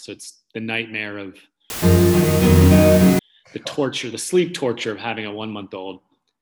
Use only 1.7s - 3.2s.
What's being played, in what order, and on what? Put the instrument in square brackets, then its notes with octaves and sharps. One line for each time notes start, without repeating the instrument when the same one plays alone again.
[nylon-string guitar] F#2 F3 G#3
D#2 D#3 F#3
F2 D#3 F#3 B3
B3
C#4
D#2 D#3 F#3 D#4
C#3 F#3